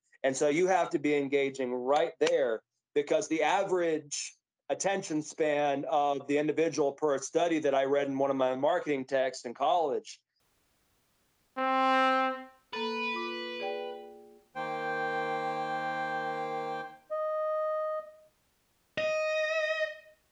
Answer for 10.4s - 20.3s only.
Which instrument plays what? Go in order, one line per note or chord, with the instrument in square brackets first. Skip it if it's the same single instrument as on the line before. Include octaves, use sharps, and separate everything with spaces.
[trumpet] C4
[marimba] A#3 A4 [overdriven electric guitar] B4
[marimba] F4 D6
G#4 D5 G5
[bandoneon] D#3 A#3 C5 G5
[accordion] D#5
[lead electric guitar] D#5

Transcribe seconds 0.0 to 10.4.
And so you have to be engaging right there because the average attention span of the individual per study that I read in one of my marketing texts in college